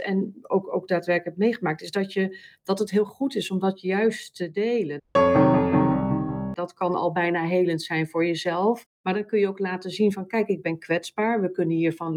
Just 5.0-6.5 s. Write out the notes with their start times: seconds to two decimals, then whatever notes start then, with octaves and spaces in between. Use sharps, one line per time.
5.15 F2 C#5
5.35 C3 D#3 F#3
5.54 F2
5.72 C3 D#3 F#3
5.90 C2
6.09 C3 D#3
6.28 C2